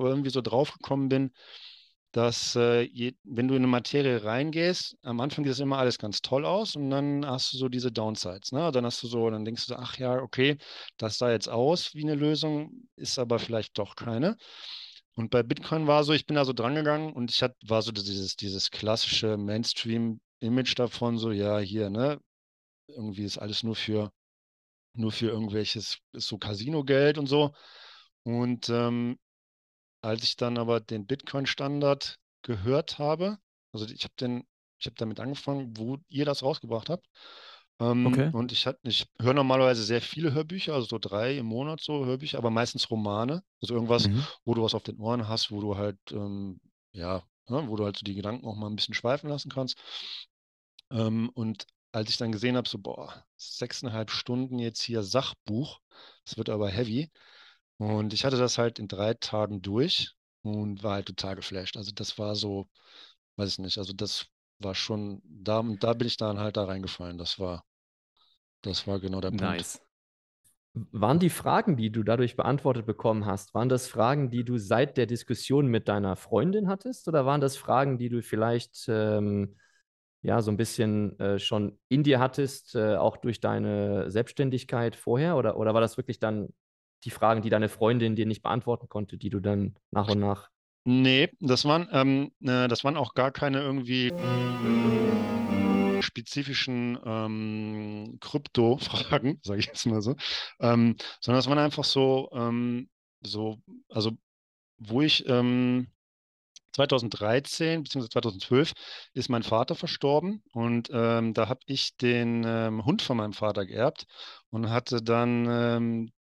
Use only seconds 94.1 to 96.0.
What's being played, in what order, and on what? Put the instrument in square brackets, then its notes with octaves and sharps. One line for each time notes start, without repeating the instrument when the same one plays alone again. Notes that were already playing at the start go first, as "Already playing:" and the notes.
Already playing: [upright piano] F3
[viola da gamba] B2 B3
[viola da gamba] A#2 A#3 [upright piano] G#3
[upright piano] A3
B3
[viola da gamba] G#2 G#3 [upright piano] A#3
[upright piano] A#3
[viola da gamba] G2 G3 [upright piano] A#3
[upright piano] A#3
B3